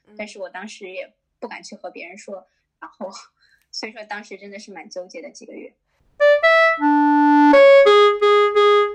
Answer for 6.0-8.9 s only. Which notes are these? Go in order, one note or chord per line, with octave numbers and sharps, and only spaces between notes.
D5
E5
D4
C#5
G#4
G#4
G#4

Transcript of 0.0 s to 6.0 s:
但是我当时也不敢去和别人说，然后所以说当时真的是蛮纠结的几个月。